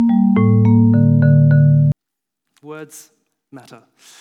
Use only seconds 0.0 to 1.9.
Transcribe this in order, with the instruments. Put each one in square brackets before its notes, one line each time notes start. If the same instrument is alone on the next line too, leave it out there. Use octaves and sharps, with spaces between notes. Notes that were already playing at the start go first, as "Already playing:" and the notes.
Already playing: [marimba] A#3
G3
A2
A#3
D3
D3
D3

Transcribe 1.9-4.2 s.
Words matter.